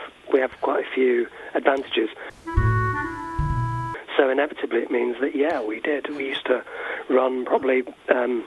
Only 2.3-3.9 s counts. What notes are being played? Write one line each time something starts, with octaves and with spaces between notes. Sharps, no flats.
E4
A2 F#4
D4
E4
D3
B2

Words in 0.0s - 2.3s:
we have quite a few advantages.